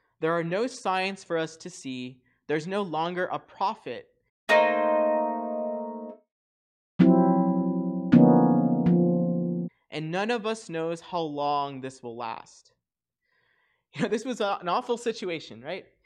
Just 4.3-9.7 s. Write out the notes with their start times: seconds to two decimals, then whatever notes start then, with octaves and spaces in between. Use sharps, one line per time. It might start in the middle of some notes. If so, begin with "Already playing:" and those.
4.49 A3 A#3 D#4 C5
6.99 F3 F#3 C4 E4
8.12 D3 F3 A#3 B3 C#4 D#4
8.86 F3